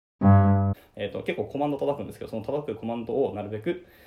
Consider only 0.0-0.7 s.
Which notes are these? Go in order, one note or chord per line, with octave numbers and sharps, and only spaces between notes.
G2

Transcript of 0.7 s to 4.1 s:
えっ、ー、と、結構コマンド叩くんですけど、その叩くコマンドをなるべく